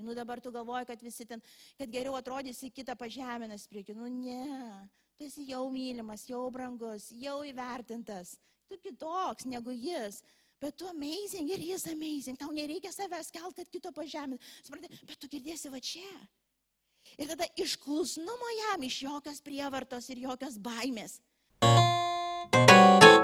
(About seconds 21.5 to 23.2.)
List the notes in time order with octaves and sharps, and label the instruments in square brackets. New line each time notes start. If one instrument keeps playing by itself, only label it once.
[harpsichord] A#2 C#4
F4
[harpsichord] B2 [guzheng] C5
[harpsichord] G3 C#4 [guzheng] F#4 B4 C#5
[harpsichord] E3 A3 C4 [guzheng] A4 C#5 G#5